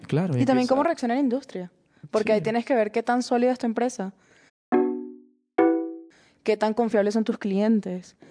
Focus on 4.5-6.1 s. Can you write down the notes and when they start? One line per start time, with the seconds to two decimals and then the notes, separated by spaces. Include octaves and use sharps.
4.72 B3 D4 F#4
5.58 E4 G4 B4 F#5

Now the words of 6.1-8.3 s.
Qué tan confiables son tus clientes,